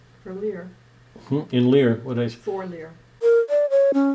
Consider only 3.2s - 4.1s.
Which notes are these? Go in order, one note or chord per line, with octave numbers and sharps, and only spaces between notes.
A#4
D5
C#5
C#4